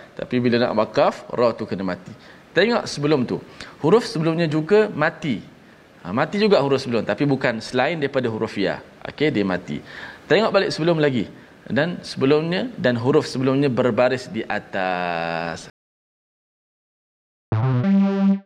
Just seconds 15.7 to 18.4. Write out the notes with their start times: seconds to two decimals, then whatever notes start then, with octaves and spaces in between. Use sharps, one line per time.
17.52 A2
17.63 C3
17.73 B2
17.84 G3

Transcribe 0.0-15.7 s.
tapi bila nak wakaf ra itu kena mati. Tengok sebelum tu. Huruf sebelumnya juga mati. Ha, mati juga huruf sebelum tapi bukan selain daripada huruf ya. Okey dia mati. Tengok balik sebelum lagi dan sebelumnya dan huruf sebelumnya berbaris di atas.